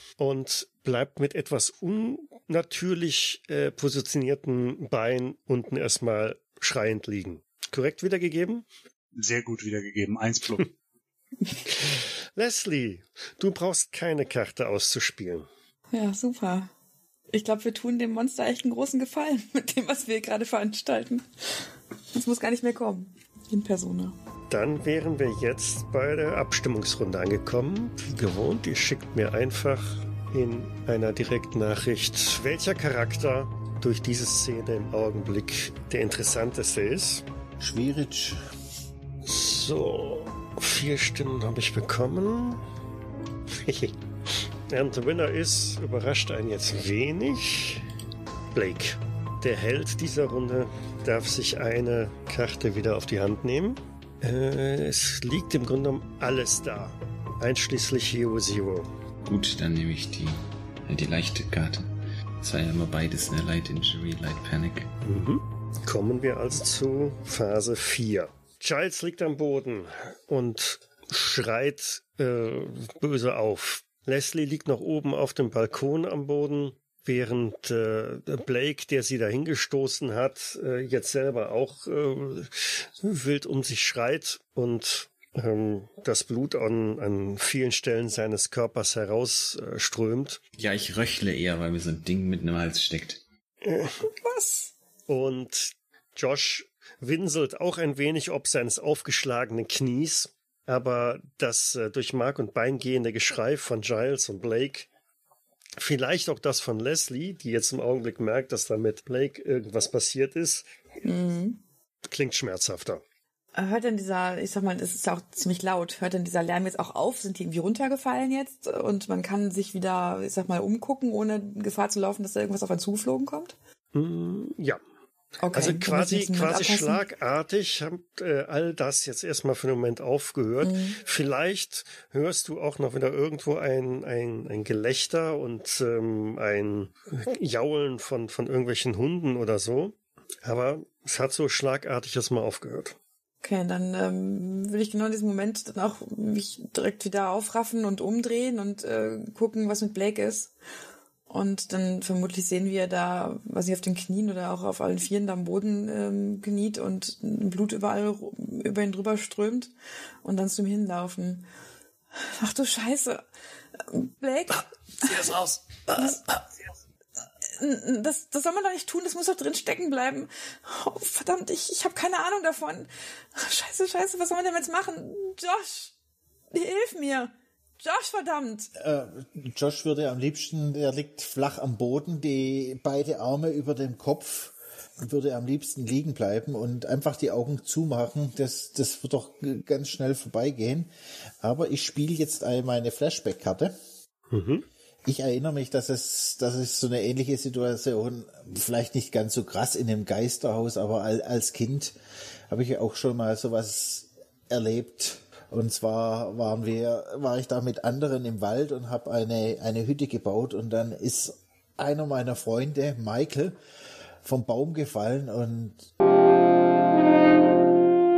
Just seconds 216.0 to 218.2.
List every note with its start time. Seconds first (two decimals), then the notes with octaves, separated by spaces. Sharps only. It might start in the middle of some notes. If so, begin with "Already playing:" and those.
Already playing: C3 F3 G#3 D4 G4
216.37 F4
216.92 D#4
217.47 F4